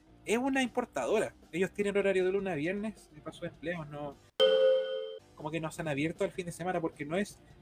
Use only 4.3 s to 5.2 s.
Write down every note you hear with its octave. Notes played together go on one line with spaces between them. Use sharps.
A4 C5 G7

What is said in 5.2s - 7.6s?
como que no se han abierto al fin de semana porque no es,